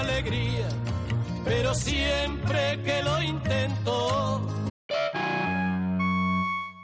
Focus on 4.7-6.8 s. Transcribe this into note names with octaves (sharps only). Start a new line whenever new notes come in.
D5 E5
D#3 F#3 G#5
F#2
C#6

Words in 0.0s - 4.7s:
alegría, pero siempre que lo intento